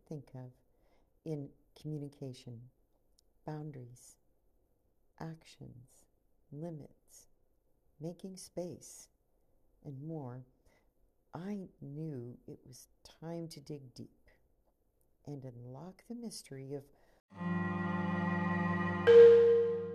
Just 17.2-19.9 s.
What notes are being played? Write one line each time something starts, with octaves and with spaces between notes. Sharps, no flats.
G2 F3
A#4